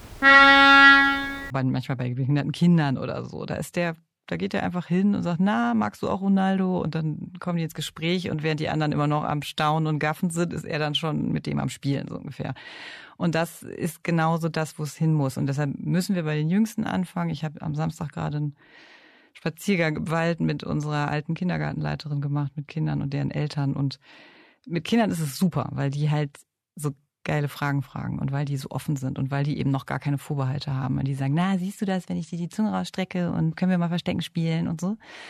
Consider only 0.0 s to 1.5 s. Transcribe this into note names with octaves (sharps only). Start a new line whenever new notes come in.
C#4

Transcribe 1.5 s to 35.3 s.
bei, manchmal bei behinderten Kindern oder so. Da ist der da geht er einfach hin und sagt, na, magst du auch Ronaldo? Und dann kommen die ins Gespräch und während die anderen immer noch am Staunen und Gaffen sind, ist er dann schon mit dem am Spielen, so ungefähr. Und das ist genauso das, wo es hin muss. Und deshalb müssen wir bei den Jüngsten anfangen. Ich habe am Samstag gerade einen Spaziergang im Wald mit unserer alten Kindergartenleiterin gemacht, mit Kindern und deren Eltern. Und mit Kindern ist es super, weil die halt so geile Fragen fragen und weil die so offen sind und weil die eben noch gar keine Vorbehalte haben und die sagen, na, siehst du das, wenn ich dir die Zunge rausstrecke und können wir mal Verstecken spielen und so.